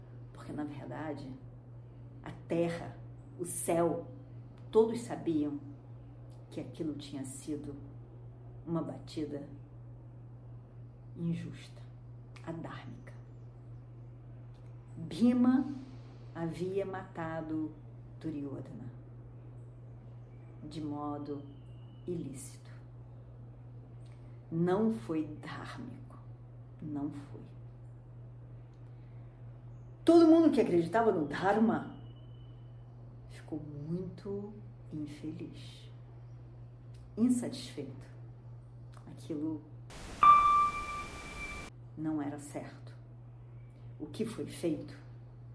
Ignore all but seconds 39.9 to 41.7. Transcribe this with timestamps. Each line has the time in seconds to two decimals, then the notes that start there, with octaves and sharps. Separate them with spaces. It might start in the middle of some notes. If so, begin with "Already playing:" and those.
40.23 D6